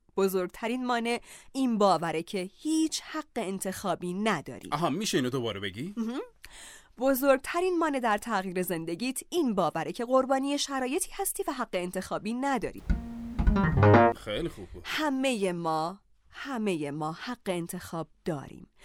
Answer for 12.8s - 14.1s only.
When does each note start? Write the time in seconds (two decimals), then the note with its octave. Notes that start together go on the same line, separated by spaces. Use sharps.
12.90 A#3
13.39 A#3
13.47 G#3
13.56 G3
13.63 D#3
13.72 C#3
13.77 G2
13.82 G#2
13.93 A#2